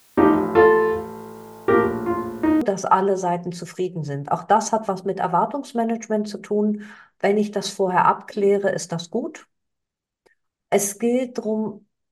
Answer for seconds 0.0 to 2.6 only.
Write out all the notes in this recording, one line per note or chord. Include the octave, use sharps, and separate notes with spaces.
A1 A2 F3 D#4 G4
F4 A4
A#1 A2 F3 G4 A#4
F4
D#4